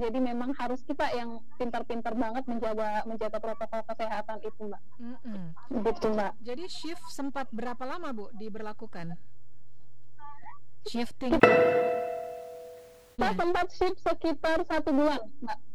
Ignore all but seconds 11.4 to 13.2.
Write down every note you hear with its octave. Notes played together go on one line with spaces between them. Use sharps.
B4 E5 F5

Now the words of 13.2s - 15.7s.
Kita sempat shift sekitar satu bulan, Mbak.